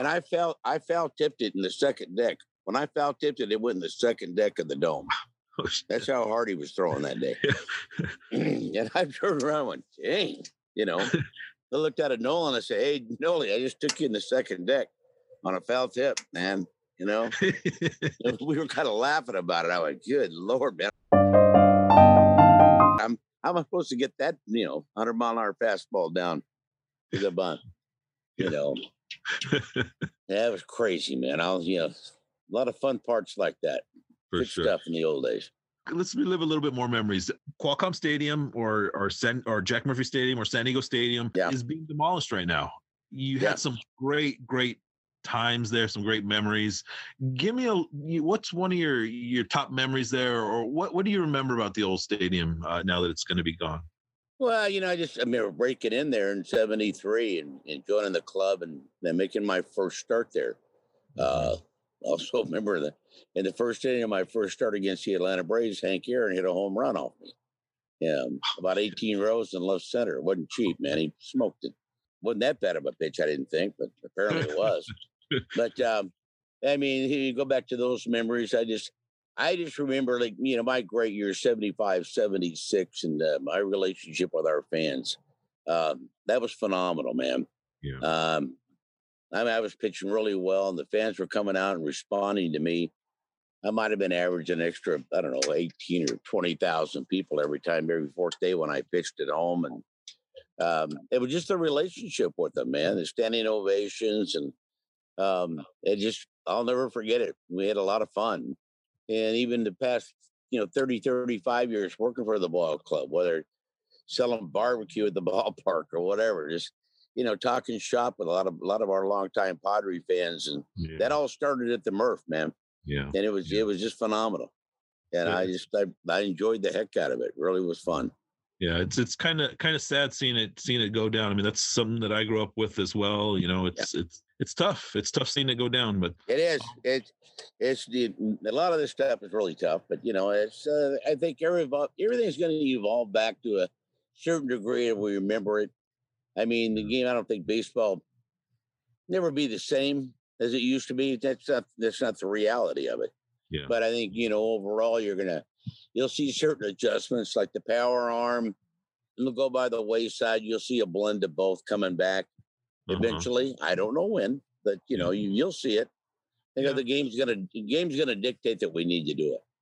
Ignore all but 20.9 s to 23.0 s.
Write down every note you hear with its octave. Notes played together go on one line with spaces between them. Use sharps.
G2 D5 F5
C5 D#5
G2 D5 F5
A5
G1 D#5 G5
D#5 G5
D#3 F5 A5
F5
D#5 G5
C6 D#6